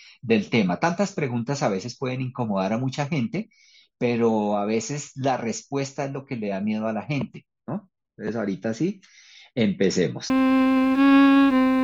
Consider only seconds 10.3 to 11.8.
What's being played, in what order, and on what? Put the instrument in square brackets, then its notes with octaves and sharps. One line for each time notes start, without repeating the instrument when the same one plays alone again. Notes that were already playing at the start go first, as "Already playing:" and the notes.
Already playing: [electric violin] C4
C#4
C4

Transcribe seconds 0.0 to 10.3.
del tema. Tantas preguntas a veces pueden incomodar a mucha gente, pero a veces la respuesta es lo que le da miedo a la gente. Entonces, ahorita sí, empecemos.